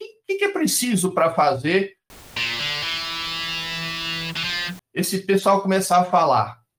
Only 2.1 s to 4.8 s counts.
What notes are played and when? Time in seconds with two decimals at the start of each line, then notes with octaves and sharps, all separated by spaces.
2.37 A#2
2.60 D3
2.83 E3
4.36 E3
4.44 F3